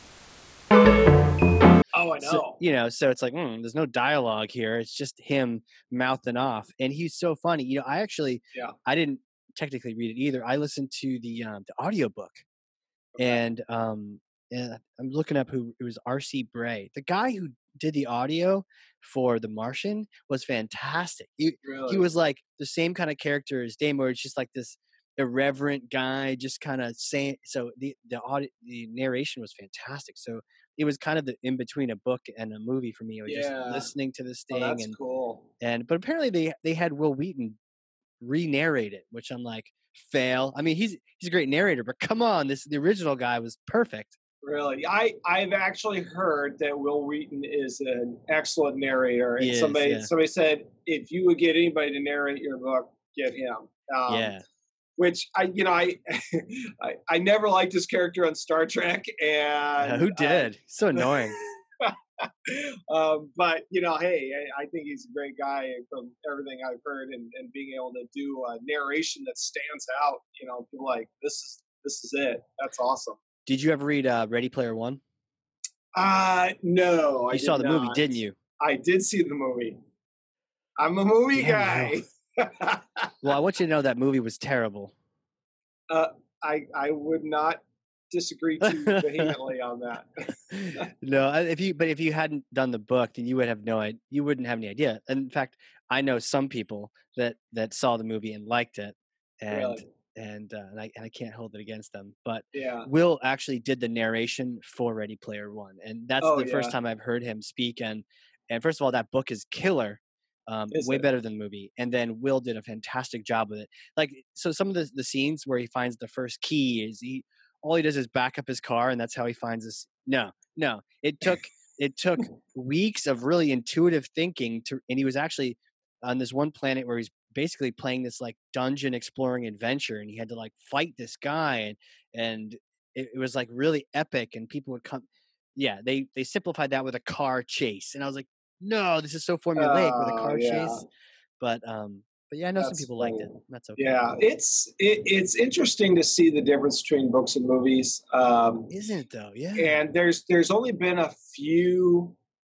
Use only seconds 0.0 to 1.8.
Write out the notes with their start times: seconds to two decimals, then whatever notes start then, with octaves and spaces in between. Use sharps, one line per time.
0.71 G#3 A4 B4 D6
0.85 A1 A4 C#5
1.06 F2 D3
1.39 F2 D#7
1.61 F3 G#3 B3 C#4 G4 A4